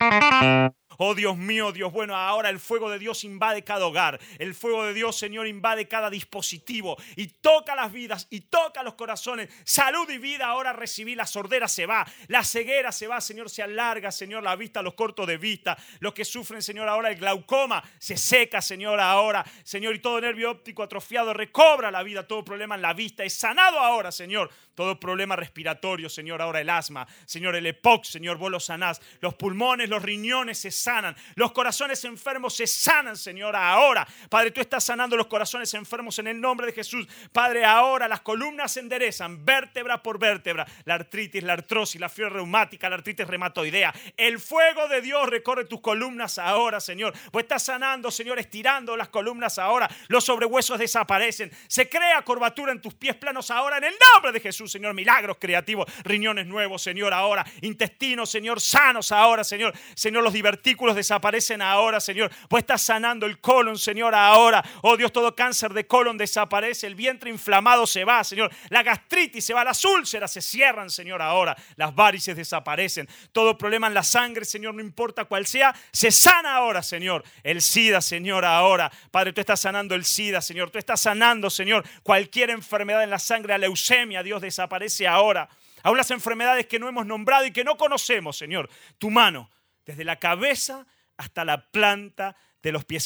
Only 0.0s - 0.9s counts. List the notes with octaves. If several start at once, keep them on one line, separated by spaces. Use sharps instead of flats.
A#3
G#3
D4
C4
C3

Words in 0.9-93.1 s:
Oh Dios mío, Dios bueno, ahora el fuego de Dios invade cada hogar. El fuego de Dios, Señor, invade cada dispositivo y toca las vidas y toca los corazones. Salud y vida, ahora recibí. La sordera se va, la ceguera se va, Señor, se alarga, Señor, la vista, los cortos de vista. Los que sufren, Señor, ahora el glaucoma se seca, Señor, ahora. Señor, y todo nervio óptico atrofiado recobra la vida. Todo problema en la vista es sanado ahora, Señor. Todo problema respiratorio, Señor, ahora el asma. Señor, el EPOC, Señor, vos lo sanás. Los pulmones, los riñones se sanan, los corazones enfermos se sanan, Señor, ahora. Padre, tú estás sanando los corazones enfermos en el nombre de Jesús. Padre, ahora las columnas se enderezan, vértebra por vértebra, la artritis, la artrosis, la fiebre reumática, la artritis reumatoidea. El fuego de Dios recorre tus columnas ahora, Señor. Pues estás sanando, Señor, estirando las columnas ahora. Los sobrehuesos desaparecen. Se crea curvatura en tus pies planos ahora en el nombre de Jesús, Señor. Milagros creativos, riñones nuevos, Señor, ahora. Intestinos, Señor, sanos ahora, Señor. Señor, los divertículos desaparecen ahora, Señor. Pues estás sanando el colon, Señor, ahora. Oh Dios, todo cáncer de colon desaparece. El vientre inflamado se va, Señor. La gastritis se va, las úlceras se cierran, Señor, ahora. Las varices desaparecen. Todo problema en la sangre, Señor, no importa cuál sea, se sana ahora, Señor. El SIDA, Señor, ahora. Padre, tú estás sanando el SIDA, Señor. Tú estás sanando, Señor, cualquier enfermedad en la sangre, la leucemia, Dios, desaparece ahora aún las enfermedades que no hemos nombrado y que no conocemos, Señor. Tu mano, desde la cabeza hasta la planta de los pies.